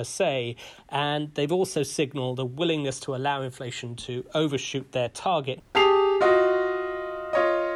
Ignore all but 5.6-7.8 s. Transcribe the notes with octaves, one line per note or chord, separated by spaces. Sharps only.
G4 G#4 A5 D#6 C7 F7
F4 F#4 D#5
F4 C#5 D#5